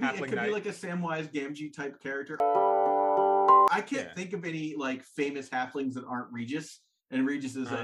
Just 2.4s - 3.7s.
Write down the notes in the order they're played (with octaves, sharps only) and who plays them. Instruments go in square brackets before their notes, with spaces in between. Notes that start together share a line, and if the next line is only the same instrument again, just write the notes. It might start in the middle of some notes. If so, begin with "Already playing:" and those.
Already playing: [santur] D4 A4 B4 [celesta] F5
[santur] G3
D4
G3
[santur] B4 [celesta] C6